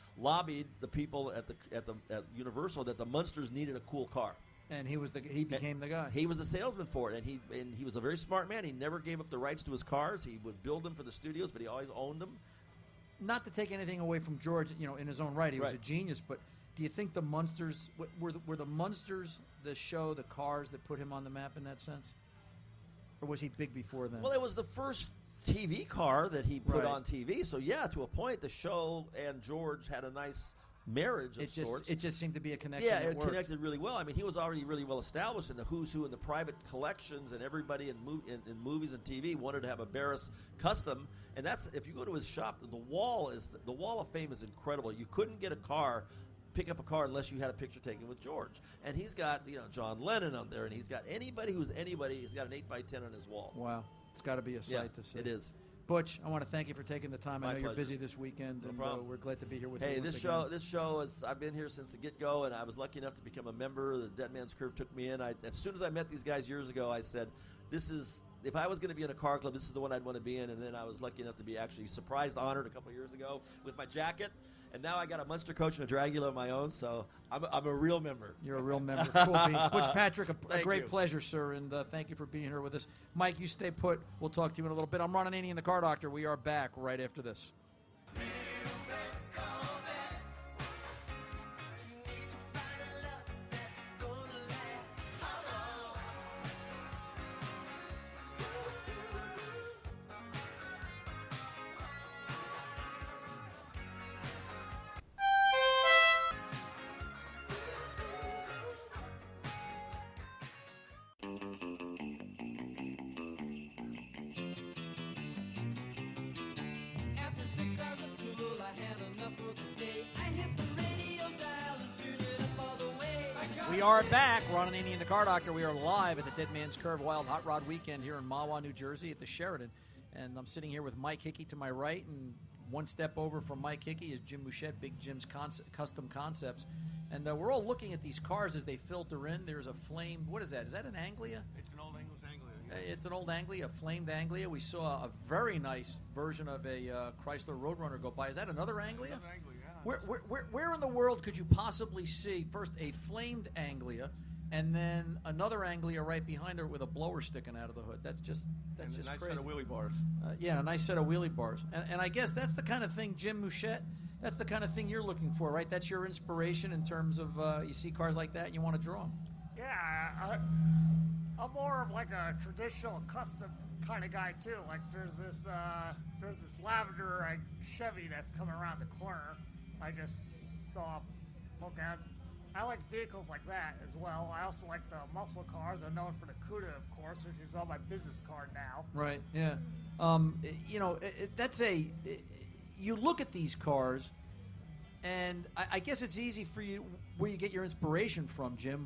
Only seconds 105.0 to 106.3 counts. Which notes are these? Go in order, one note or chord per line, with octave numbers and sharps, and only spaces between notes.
G5
C5
E5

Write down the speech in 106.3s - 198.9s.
We are back. Ron Ananian, the car doctor. We are live at the Dead Man's Curve Wild Hot Rod Weekend here in Mahwah, New Jersey at the Sheraton. And I'm sitting here with Mike Hickey to my right, and one step over from Mike Hickey is Jim Mouchette, Big Jim's Conce- Custom Concepts. And uh, we're all looking at these cars as they filter in. There's a flame. What is that? Is that an Anglia? It's an old English Anglia. Uh, It's an old Anglia, a flamed Anglia. We saw a very nice version of a uh, Chrysler Roadrunner go by. Is that another Anglia? Another Anglia. Where, where, where, where in the world could you possibly see first a flamed Anglia and then another Anglia right behind her with a blower sticking out of the hood? That's just that's and a just nice crazy. set of wheelie bars. Uh, yeah, a nice set of wheelie bars. And, and I guess that's the kind of thing, Jim Mouchette, that's the kind of thing you're looking for, right? That's your inspiration in terms of uh, you see cars like that and you want to draw them. Yeah, I, I'm more of like a traditional custom kind of guy too. Like there's this uh, there's this lavender Chevy that's coming around the corner. I just saw look at. I like vehicles like that as well. I also like the muscle cars. I'm known for the Cuda, of course, which is on my business card now. Right. Yeah. Um, you know, that's a. You look at these cars, and I, I guess it's easy for you where you get your inspiration from, Jim.